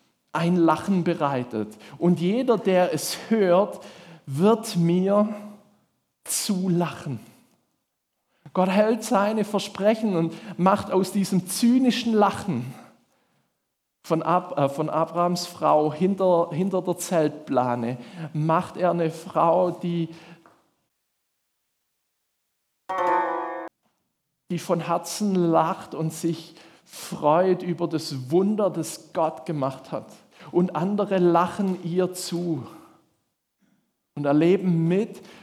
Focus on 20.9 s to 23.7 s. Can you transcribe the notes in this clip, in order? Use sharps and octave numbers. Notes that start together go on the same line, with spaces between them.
F#3
F3
E3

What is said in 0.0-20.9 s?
ein Lachen bereitet und jeder, der es hört, wird mir zulachen. Gott hält seine Versprechen und macht aus diesem zynischen Lachen von, Ab, äh, von Abrahams Frau hinter, hinter der Zeltplane, macht er eine Frau, die